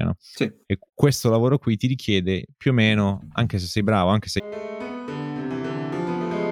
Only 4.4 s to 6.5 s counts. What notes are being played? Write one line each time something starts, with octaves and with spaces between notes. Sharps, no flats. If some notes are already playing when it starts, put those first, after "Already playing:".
Already playing: G#3
A3
B3
D3
C3
E3
D3
F3
B3
A3
G#3